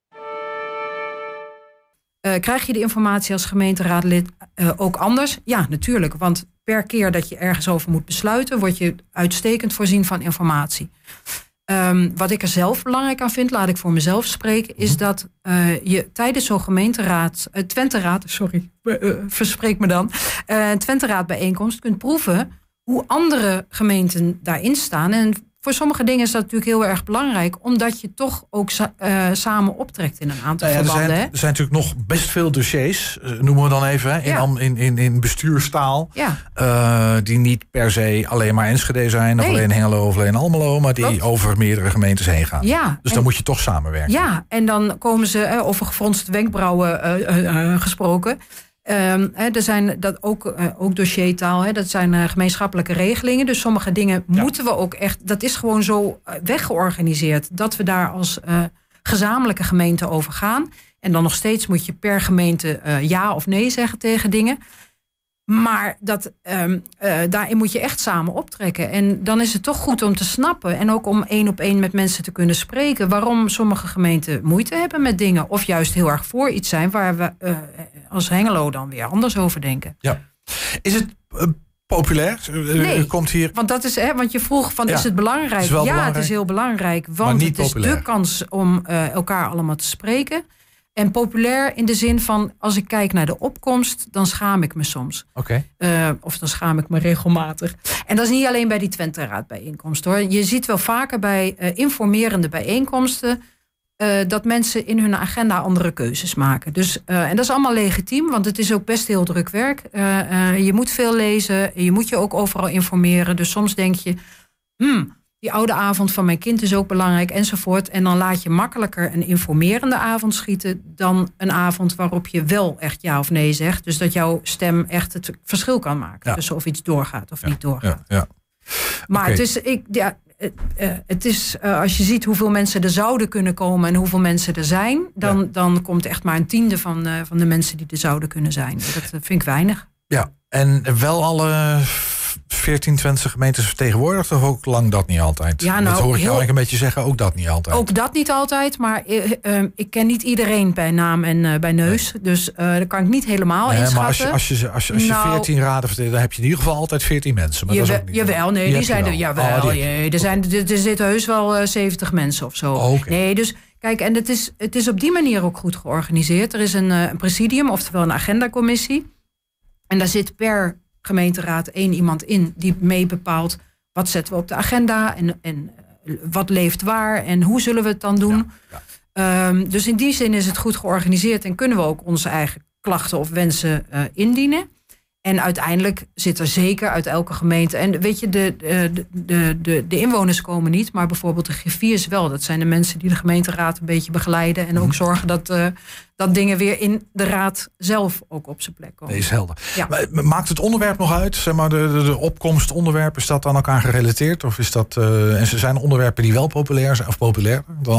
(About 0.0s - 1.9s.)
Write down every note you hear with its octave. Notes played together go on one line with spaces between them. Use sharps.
A4 D5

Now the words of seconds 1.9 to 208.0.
Uh, krijg je de informatie als gemeenteraadlid uh, ook anders? Ja, natuurlijk. Want per keer dat je ergens over moet besluiten, word je uitstekend voorzien van informatie. Um, wat ik er zelf belangrijk aan vind, laat ik voor mezelf spreken, is dat uh, je tijdens zo'n gemeenteraad, uh, Twenteraad, sorry, verspreek me dan, Twenteraad bijeenkomst kunt proeven hoe andere gemeenten daarin staan. En voor sommige dingen is dat natuurlijk heel erg belangrijk, omdat je toch ook uh, samen optrekt in een aantal nou ja, verbanden. Er zijn, er zijn, natuurlijk nog best veel dossiers, uh, noemen we dan even, in, ja. in, in, in bestuurstaal. Uh, die niet per se alleen maar Enschede zijn, of nee. alleen Hengelo of alleen Almelo, maar die Klopt. over meerdere gemeentes heen gaan. Ja, dus en, dan moet je toch samenwerken. Ja, en dan komen ze, over gefronste wenkbrauwen gesproken. Um, he, er zijn dat ook, uh, ook dossiertaal, he, dat zijn uh, gemeenschappelijke regelingen. Dus sommige dingen ja. moeten we ook echt, dat is gewoon zo weggeorganiseerd dat we daar als uh, gezamenlijke gemeente over gaan. En dan nog steeds moet je per gemeente ja of nee zeggen tegen dingen. Maar dat, um, uh, daarin moet je echt samen optrekken. En dan is het toch goed om te snappen. En ook om één op één met mensen te kunnen spreken. Waarom sommige gemeenten moeite hebben met dingen. Of juist heel erg voor iets zijn waar we uh, als Hengelo dan weer anders over denken. Ja. Is het uh, populair? Nee, komt hier... want, dat is, hè, want je vroeg van ja, is het belangrijk? Is ja, belangrijk, het is heel belangrijk. Want het is de kans om elkaar allemaal te spreken. En populair in de zin van, als ik kijk naar de opkomst, dan schaam ik me soms. Okay. Uh, of dan schaam ik me regelmatig. En dat is niet alleen bij die Twente-raad bijeenkomst hoor. Je ziet wel vaker bij uh, informerende bijeenkomsten uh, dat mensen in hun agenda andere keuzes maken. Dus, en dat is allemaal legitiem, want het is ook best heel druk werk. je moet veel lezen, je moet je ook overal informeren. Dus soms denk je, hmm, die oude avond van mijn kind is ook belangrijk enzovoort. En dan laat je makkelijker een informerende avond schieten dan een avond waarop je wel echt ja of nee zegt. Dus dat jouw stem echt het verschil kan maken. Ja. Dus of iets doorgaat of ja. niet doorgaat. Ja. Maar okay. het is, ik, ja, het, het is uh, als je ziet hoeveel mensen er zouden kunnen komen en hoeveel mensen er zijn, dan, dan komt echt maar een tiende van, uh, van de mensen die er zouden kunnen zijn. Dat vind ik weinig. Ja, en wel alle 14 Twentse gemeentes vertegenwoordigd of ook lang dat niet altijd? Ja, nou, dat hoor ik jou eigenlijk een beetje zeggen, ook dat niet altijd. Ook dat niet altijd, maar eh, eh, ik ken niet iedereen bij naam en eh, bij neus. Dus dat kan ik niet helemaal Nee, inschatten. maar als je, als je, als je, als je Nou- 14 raden verdeelt, dan heb je in ieder geval altijd 14 mensen. Maar dat is Jawel, ook niet jawel, nee, Die je zijn er. wel. Jawel, Oh, die je. jee, er, zijn, er, er zitten heus wel eh, 70 mensen of zo. Oh. Nee, dus kijk, en het is, het is op die manier ook goed georganiseerd. Er is een, een presidium, oftewel een agendacommissie. En daar zit per gemeenteraad één iemand in die mee bepaalt wat zetten we op de agenda en, en eh, wat leeft waar en hoe zullen we het dan doen. Ja, Ehm, dus in die zin is het goed georganiseerd en kunnen we ook onze eigen klachten of wensen eh, indienen. En uiteindelijk zit er zeker uit elke gemeente. En weet je, de, de, de, de, de inwoners komen niet, maar bijvoorbeeld de griffiers wel. Dat zijn de mensen die de gemeenteraad een beetje begeleiden. En ook Mhm. zorgen dat, eh, dat dingen weer in de raad zelf ook op zijn plek komen. Nee, is helder. Ja. Maar maakt het onderwerp nog uit? Zeg maar, de, de, de opkomst onderwerp, is dat aan elkaar gerelateerd? Of is dat, eh, en ze zijn onderwerpen die wel populair zijn, of populairder dan